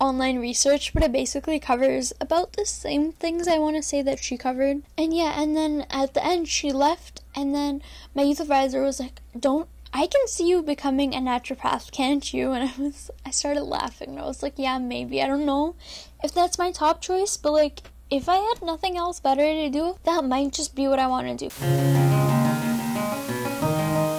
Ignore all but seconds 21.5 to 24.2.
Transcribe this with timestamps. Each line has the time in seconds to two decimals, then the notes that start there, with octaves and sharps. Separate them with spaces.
21.61 C#3 F3
21.78 F3
21.95 F2
22.11 G#3
22.29 D#2
22.45 D#3
22.62 D#2
22.79 D#2
22.95 G#3
23.12 C#4
23.28 B2
23.45 C#4
23.62 D#3 D#4
23.79 G#3
23.95 D#4